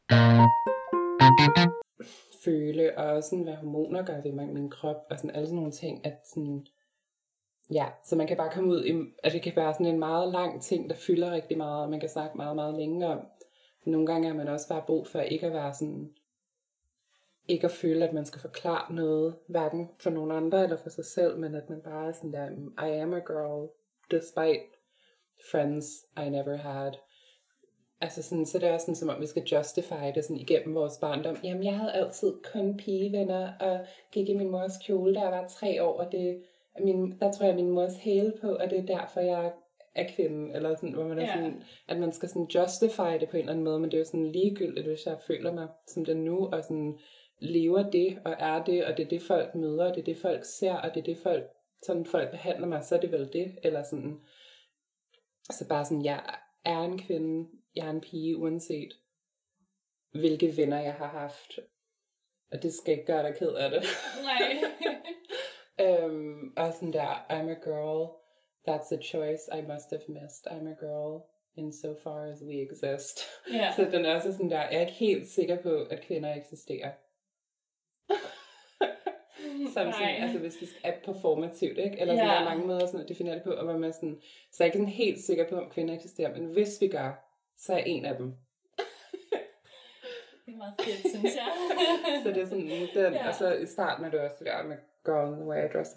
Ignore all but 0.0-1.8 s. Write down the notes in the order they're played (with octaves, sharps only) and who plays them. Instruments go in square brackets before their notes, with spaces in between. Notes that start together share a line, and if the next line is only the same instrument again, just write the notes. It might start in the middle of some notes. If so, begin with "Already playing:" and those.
[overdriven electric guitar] A#2 [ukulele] D#5
[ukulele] A#5
C5
F4
[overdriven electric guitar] C3 [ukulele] A#5
[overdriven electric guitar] D3
[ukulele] A#4
[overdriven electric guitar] F3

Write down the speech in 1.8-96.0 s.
føle, og også sådan, hvad hormoner gør ved mig, min krop, og sådan alle sådan nogle ting, at sådan, ja, så man kan bare komme ud i, at det kan være sådan en meget lang ting, der fylder rigtig meget, og man kan snakke meget, meget længe om. Nogle gange er man også bare brug for ikke at være sådan, ikke at føle, at man skal forklare noget, hverken for nogen andre eller for sig selv, men at man bare er sådan der, mm, I am a girl, despite friends I never had. Altså sådan, så det er sådan, som om vi skal justify det sådan igennem vores barndom. Jamen, jeg havde altid kun pigevenner, og gik i min mors kjole, da jeg var tre år, og det, min, der tror jeg, min mors hæle på, og det er derfor, jeg er kvinde, eller sådan, hvor man er Ja. sådan, at man skal sådan justify det på en eller anden måde, men det er jo sådan ligegyldigt, hvis jeg føler mig som den nu, og sådan lever det, og er det, og det er det, folk møder, og det er det, folk ser, og det er det, folk, sådan folk behandler mig, så er det vel det, eller sådan, så bare sådan, jeg er en kvinde, jeg er en pige, uanset hvilke venner jeg har haft. Og det skal ikke gøre dig ked af det. Nej. øhm, og sådan der, I'm a girl, that's a choice I must have missed. I'm a girl in so far as we exist. ja. Så den er også sådan der, jeg er ikke helt sikker på, at kvinder eksisterer. Som sådan, altså hvis det er performativt, ikke? Eller sådan, Ja. der er mange måder sådan at definere det på, og man sådan, så jeg er ikke sådan helt sikker på, om kvinder eksisterer, men hvis vi gør, så er en af dem. Det er meget fedt, synes jeg. Så det er sådan den, Ja. og så i starten er det også det der med girl the way I dress